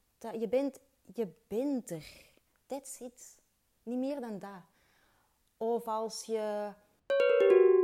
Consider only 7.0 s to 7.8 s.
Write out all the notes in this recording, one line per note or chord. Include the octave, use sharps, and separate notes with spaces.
C#5
B4
A#4
G4
F#4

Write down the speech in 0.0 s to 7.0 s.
Je, bent, je bent er. That's it. Niet meer dan dat. Of als je